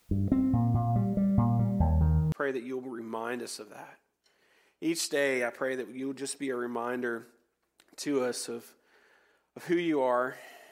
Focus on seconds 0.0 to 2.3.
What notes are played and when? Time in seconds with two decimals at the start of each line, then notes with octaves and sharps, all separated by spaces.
0.11 G2
0.32 C4
0.53 A#2
0.74 A#2
0.96 G3
1.17 G3
1.37 A#2
1.59 G3
1.80 D#2
2.01 D#3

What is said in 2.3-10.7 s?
pray that you'll remind us of that. Each day, I pray that you'll just be a reminder to us of, of who you are